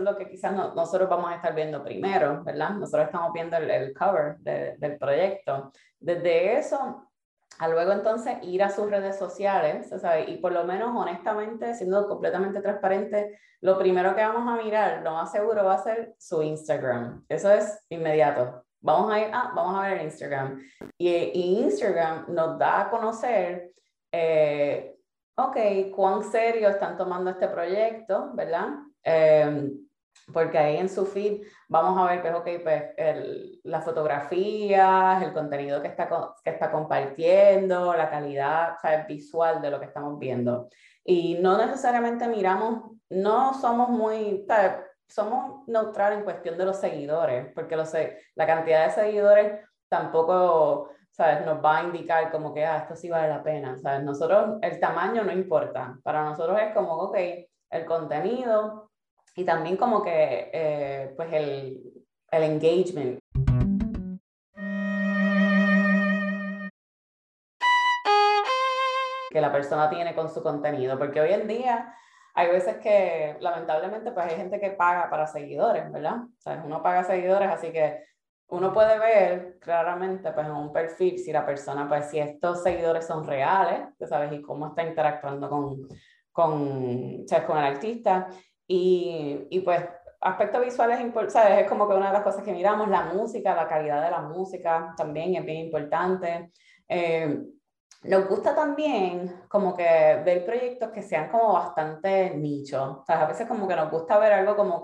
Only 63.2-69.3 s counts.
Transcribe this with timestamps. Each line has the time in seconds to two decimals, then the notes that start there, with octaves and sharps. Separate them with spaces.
63.35 C3
63.47 B2
63.61 G3
63.80 A3
63.94 F#3
64.58 G3 D#5
67.61 B5
68.05 G#4
68.46 C5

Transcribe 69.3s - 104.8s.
que la persona tiene con su contenido, porque hoy en día hay veces que lamentablemente pues hay gente que paga para seguidores, ¿verdad? O sea, uno paga seguidores, así que uno puede ver claramente pues en un perfil si la persona, pues si estos seguidores son reales, ¿sabes? Y cómo está interactuando con, con, con el artista. Y, y pues aspecto visual es importante, es como que una de las cosas que miramos, la música, la calidad de la música también es bien importante. Eh, nos gusta también como que ver proyectos que sean como bastante nicho. O sea, a veces como que nos gusta ver algo como